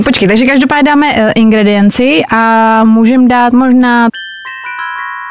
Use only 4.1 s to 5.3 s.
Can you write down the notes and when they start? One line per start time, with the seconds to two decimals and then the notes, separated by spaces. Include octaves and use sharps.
4.14 G6 A6 F#7 G7
4.45 C6 A#6 B6 E7
4.64 B5 F#6 D7
4.79 B5 C6 E6 F6 G#6 G7
4.96 C#6 F6 A#6 B6